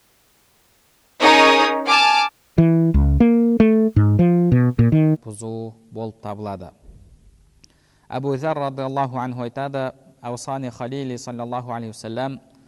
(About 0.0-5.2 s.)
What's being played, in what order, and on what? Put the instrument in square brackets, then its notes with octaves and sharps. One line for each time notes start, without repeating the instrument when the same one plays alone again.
[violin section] C#4 D#4 G#4 A#4 C#5 D#6
G#5 A5 D6 F6
[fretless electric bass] E3
C#2
A#3
A3
G#2
F3
B2
A#2
D#3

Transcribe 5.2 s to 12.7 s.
бұзу болып табылады. Әбу зар радиаллаху анху айтады аусани халили саллаллаху алейхи уассалам